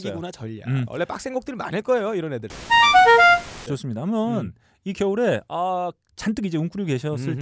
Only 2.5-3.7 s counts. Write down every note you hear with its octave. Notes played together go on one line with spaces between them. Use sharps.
A#5
D6
F#5
A#4
F5